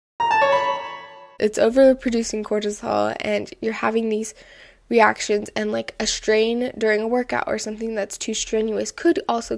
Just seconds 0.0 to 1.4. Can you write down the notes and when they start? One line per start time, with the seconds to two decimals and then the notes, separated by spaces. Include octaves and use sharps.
0.20 A#5
0.31 A5
0.41 C#5
0.52 B5